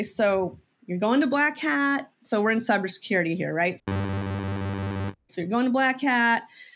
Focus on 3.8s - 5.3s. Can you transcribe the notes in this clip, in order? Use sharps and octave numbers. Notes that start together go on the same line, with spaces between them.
G2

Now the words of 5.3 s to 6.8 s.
So you're going to Black Hat.